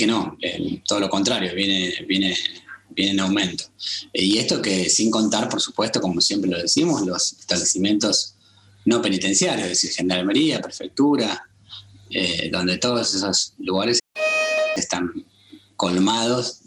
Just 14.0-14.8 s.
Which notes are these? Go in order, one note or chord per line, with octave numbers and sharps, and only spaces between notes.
D#5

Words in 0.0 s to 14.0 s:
que no, eh, todo lo contrario, viene, viene, viene en aumento. Eh, y esto que sin contar, por supuesto, como siempre lo decimos, los establecimientos no penitenciarios, es decir, gendarmería, prefectura, donde todos esos lugares